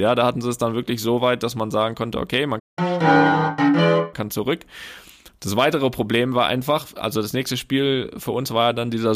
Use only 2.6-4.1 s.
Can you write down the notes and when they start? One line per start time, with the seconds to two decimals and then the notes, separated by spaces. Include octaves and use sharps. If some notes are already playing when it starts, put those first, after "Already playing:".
2.78 F3
3.00 F#2 A2 D#3
3.58 C#3
3.74 E3 G#3 D5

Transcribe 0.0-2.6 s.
Ja, da hatten sie es dann wirklich so weit, dass man sagen konnte, okay, man